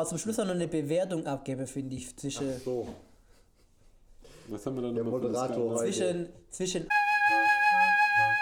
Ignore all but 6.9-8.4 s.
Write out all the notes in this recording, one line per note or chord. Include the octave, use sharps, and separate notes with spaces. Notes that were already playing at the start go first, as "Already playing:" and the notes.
Already playing: G#5
A2
F#3
A2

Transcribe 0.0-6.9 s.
zum Schluss auch noch eine Bewertung abgeben, finde ich. Zwischen, so. Was haben wir dann Der Moderator zwischen, zwischen